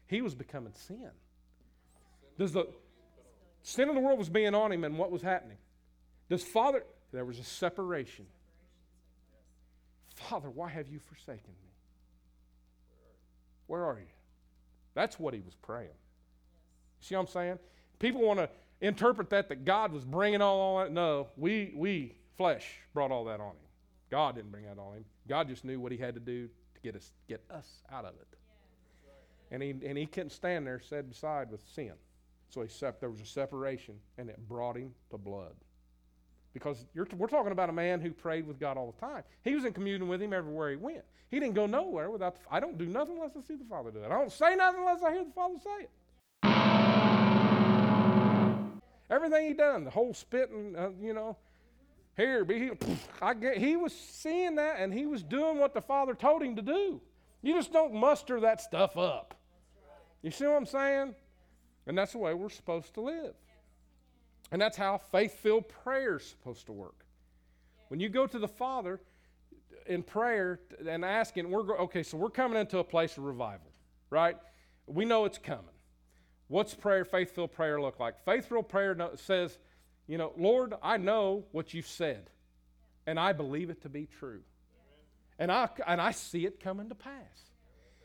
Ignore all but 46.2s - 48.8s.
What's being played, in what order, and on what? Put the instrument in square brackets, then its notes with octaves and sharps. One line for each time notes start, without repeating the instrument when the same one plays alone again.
[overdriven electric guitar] C2 A2 [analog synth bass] G#3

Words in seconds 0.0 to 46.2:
He was becoming sin. Does the sin of the world was being on him, and what was happening? Does Father? There was a separation. Father, why have you forsaken me? Where are you? That's what he was praying. See what I'm saying? People want to interpret that that God was bringing all all that. No, we, we, flesh, brought all that on him. God didn't bring that on him. God just knew what he had to do to get us, get us out of it. And he, and he couldn't stand there side by side with sin. So he sep- there was a separation, and it brought him to blood. Because we're talking about a man who prayed with God all the time. He was in communion with him everywhere he went. He didn't go nowhere without, the, I don't do nothing unless I see the Father do it. I don't say nothing unless I hear the Father say it.